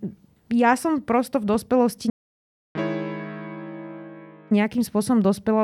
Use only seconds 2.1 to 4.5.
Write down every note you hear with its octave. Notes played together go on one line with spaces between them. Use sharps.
D#3 G#3 E4 C#5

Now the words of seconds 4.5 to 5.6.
nejakým spôsobom dospela